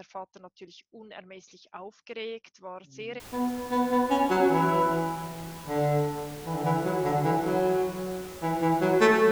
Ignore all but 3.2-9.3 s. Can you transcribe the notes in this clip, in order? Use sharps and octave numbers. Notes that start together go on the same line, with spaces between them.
B3
B3
B3
C#4
F#3
E3
D3
E3
D3
E3
F#3
D3
E3
F#3
E3
E3
F#3
A3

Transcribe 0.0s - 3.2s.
Vater natürlich unermesslich aufgeregt, war sehr mhm.